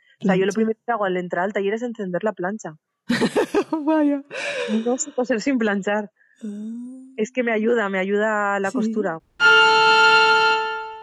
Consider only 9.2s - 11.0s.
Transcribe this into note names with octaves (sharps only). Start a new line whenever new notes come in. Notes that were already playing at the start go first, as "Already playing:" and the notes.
A4 F6